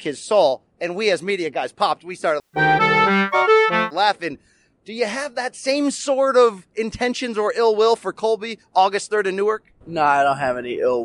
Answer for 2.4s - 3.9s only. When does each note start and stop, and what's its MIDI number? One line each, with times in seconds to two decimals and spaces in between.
2.56 2.77 38
2.56 2.77 51
2.56 2.77 63
2.56 2.77 67
2.56 2.77 79
2.78 3.02 36
2.78 3.02 51
2.78 3.02 55
2.78 3.02 69
3.06 3.22 55
3.32 3.41 66
3.32 3.41 74
3.32 3.41 75
3.32 3.41 82
3.32 3.41 85
3.32 3.41 89
3.47 3.65 69
3.70 3.82 53
3.70 3.82 57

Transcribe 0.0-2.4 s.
his soul. And we as media guys popped. We started